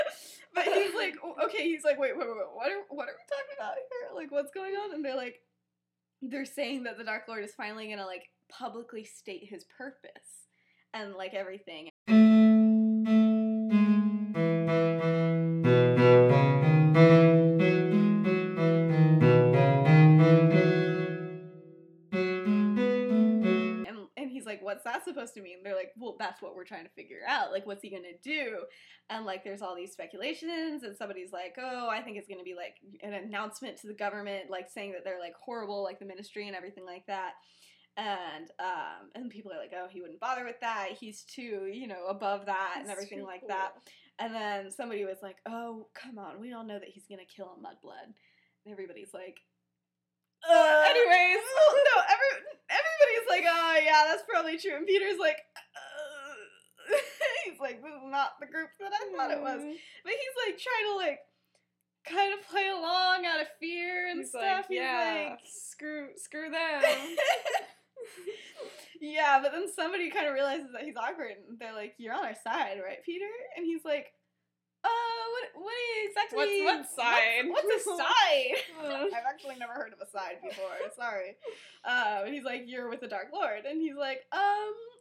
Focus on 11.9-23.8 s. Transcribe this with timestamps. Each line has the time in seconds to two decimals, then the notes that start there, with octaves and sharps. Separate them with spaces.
12.08 A3
13.05 A3
13.70 G#3
14.35 E3
14.67 E3
14.99 E3
15.64 B2
15.97 B2
16.29 C#3
16.62 D#3
16.94 E3
17.59 F#3
17.91 G#3
18.24 F#3
18.56 E3
18.89 D#3
19.21 B2
19.53 C#3
19.85 D#3
20.18 E3
20.50 F#3
22.13 F#3
22.45 G#3
22.77 B3
23.09 A3
23.42 F#3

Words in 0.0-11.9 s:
but he's like, okay. He's like, wait, wait, wait, wait. What are what are we talking about here? Like, what's going on? And they're like, they're saying that the Dark Lord is finally gonna like publicly state his purpose and like everything.